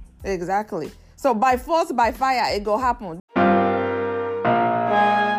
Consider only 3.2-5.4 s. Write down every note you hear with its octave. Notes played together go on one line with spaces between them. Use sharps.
G2 C4 F4 A#4
A#1 A#2
G#3 G#5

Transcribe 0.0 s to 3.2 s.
Exactly. So by force, by fire, it go happen.